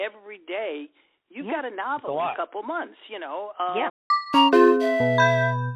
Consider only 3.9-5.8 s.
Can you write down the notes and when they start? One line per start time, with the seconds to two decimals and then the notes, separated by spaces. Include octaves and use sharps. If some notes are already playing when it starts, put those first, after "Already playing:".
4.10 D6
4.34 C#4 A#5
4.53 C4 F4 G#4
4.81 E5
5.00 B2
5.18 B5 G6